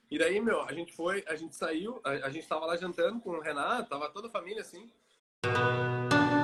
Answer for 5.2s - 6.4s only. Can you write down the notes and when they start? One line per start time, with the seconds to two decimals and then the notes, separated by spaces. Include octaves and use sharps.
5.44 B2
5.55 B3
6.11 D4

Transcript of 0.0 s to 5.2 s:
E daí, meu, a gente foi, a gente saiu, a, a gente tava lá jantando com o Renato, tava toda a família assim.